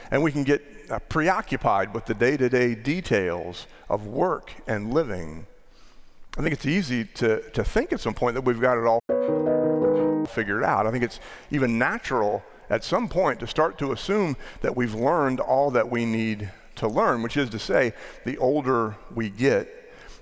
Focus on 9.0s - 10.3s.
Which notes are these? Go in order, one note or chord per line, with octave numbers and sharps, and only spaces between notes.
B3 C#5
D#3
B3 D#5
D#3
G#3 B4
D#4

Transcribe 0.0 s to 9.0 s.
And we can get uh, preoccupied with the day to day details of work and living. I think it's easy to, to think at some point that we've got it all